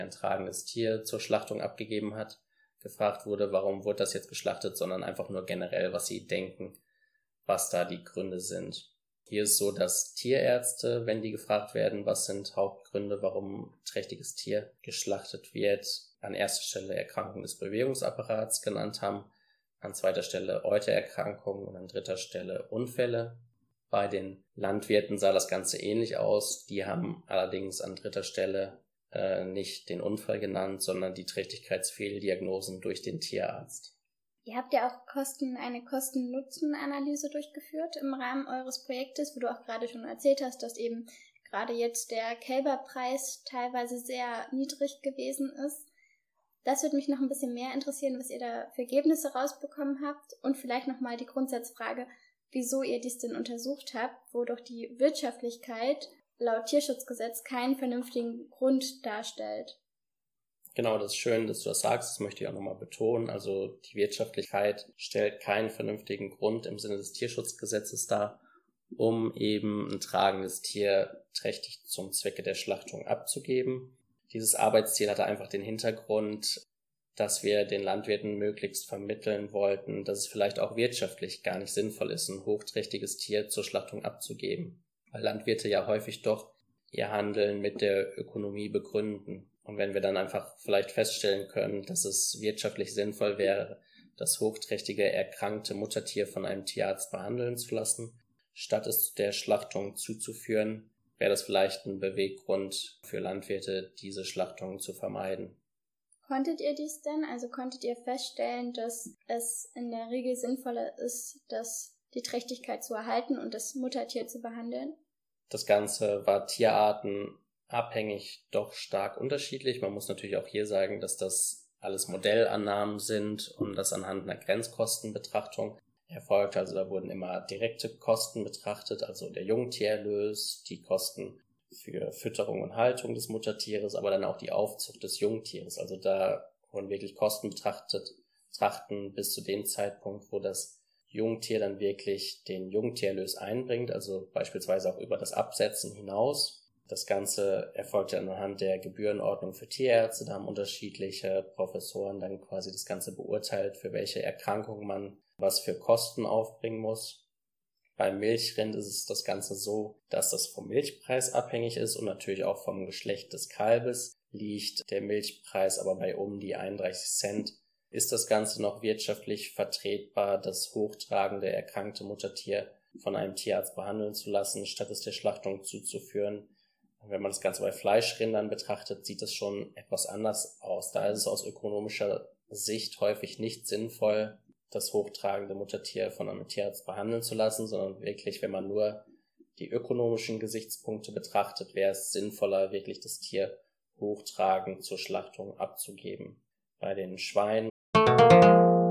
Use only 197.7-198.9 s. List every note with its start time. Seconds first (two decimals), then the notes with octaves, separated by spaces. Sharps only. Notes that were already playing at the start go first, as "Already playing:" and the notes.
197.95 A3
198.07 B2
198.18 A#3
198.30 F3
198.42 G#3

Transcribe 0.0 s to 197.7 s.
ein tragendes Tier zur Schlachtung abgegeben hat, gefragt wurde, warum wurde das jetzt geschlachtet, sondern einfach nur generell, was sie denken, was da die Gründe sind. Hier ist so, dass Tierärzte, wenn die gefragt werden, was sind Hauptgründe, warum trächtiges Tier geschlachtet wird, an erster Stelle Erkrankung des Bewegungsapparats genannt haben, an zweiter Stelle Eutererkrankungen und an dritter Stelle Unfälle. Bei den Landwirten sah das Ganze ähnlich aus. Die haben allerdings an dritter Stelle äh, nicht den Unfall genannt, sondern die Trächtigkeitsfehldiagnosen durch den Tierarzt. Ihr habt ja auch Kosten, eine Kosten-Nutzen-Analyse durchgeführt im Rahmen eures Projektes, wo du auch gerade schon erzählt hast, dass eben gerade jetzt der Kälberpreis teilweise sehr niedrig gewesen ist. Das würde mich noch ein bisschen mehr interessieren, was ihr da für Ergebnisse rausbekommen habt und vielleicht nochmal die Grundsatzfrage, wieso ihr dies denn untersucht habt, wo doch die Wirtschaftlichkeit laut Tierschutzgesetz keinen vernünftigen Grund darstellt. Genau, das ist schön, dass du das sagst. Das möchte ich auch nochmal betonen. Also die Wirtschaftlichkeit stellt keinen vernünftigen Grund im Sinne des Tierschutzgesetzes dar, um eben ein tragendes Tier trächtig zum Zwecke der Schlachtung abzugeben. Dieses Arbeitsziel hatte einfach den Hintergrund, dass wir den Landwirten möglichst vermitteln wollten, dass es vielleicht auch wirtschaftlich gar nicht sinnvoll ist, ein hochträchtiges Tier zur Schlachtung abzugeben weil Landwirte ja häufig doch ihr Handeln mit der Ökonomie begründen. Und wenn wir dann einfach vielleicht feststellen können, dass es wirtschaftlich sinnvoll wäre, das hochträchtige erkrankte Muttertier von einem Tierarzt behandeln zu lassen, statt es der Schlachtung zuzuführen, wäre das vielleicht ein Beweggrund für Landwirte, diese Schlachtung zu vermeiden. Konntet ihr dies denn? Also konntet ihr feststellen, dass es in der Regel sinnvoller ist, das die Trächtigkeit zu erhalten und das Muttertier zu behandeln? Das Ganze war tierartenabhängig doch stark unterschiedlich. Man muss natürlich auch hier sagen, dass das alles Modellannahmen sind und das anhand einer Grenzkostenbetrachtung erfolgt. Also da wurden immer direkte Kosten betrachtet, also der Jungtiererlös, die Kosten für Fütterung und Haltung des Muttertieres, aber dann auch die Aufzucht des Jungtieres. Also da wurden wirklich Kosten betrachtet, betrachten bis zu dem Zeitpunkt, wo das Jungtier dann wirklich den Jungtiererlös einbringt, also beispielsweise auch über das Absetzen hinaus. Das Ganze erfolgt ja anhand der Gebührenordnung für Tierärzte. Da haben unterschiedliche Professoren dann quasi das Ganze beurteilt, für welche Erkrankung man was für Kosten aufbringen muss. Beim Milchrind ist es das Ganze so, dass das vom Milchpreis abhängig ist und natürlich auch vom Geschlecht des Kalbes liegt der Milchpreis aber bei um die 31 Cent ist das Ganze noch wirtschaftlich vertretbar, das hochtragende, erkrankte Muttertier von einem Tierarzt behandeln zu lassen, statt es der Schlachtung zuzuführen? wenn man das Ganze bei Fleischrindern betrachtet, sieht es schon etwas anders aus. Da ist es aus ökonomischer Sicht häufig nicht sinnvoll, das hochtragende Muttertier von einem Tierarzt behandeln zu lassen, sondern wirklich, wenn man nur die ökonomischen Gesichtspunkte betrachtet, wäre es sinnvoller, wirklich das Tier hochtragend zur Schlachtung abzugeben. Bei den Schweinen